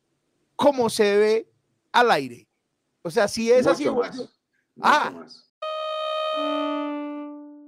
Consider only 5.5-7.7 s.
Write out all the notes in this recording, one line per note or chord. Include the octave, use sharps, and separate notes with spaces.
D#5
D4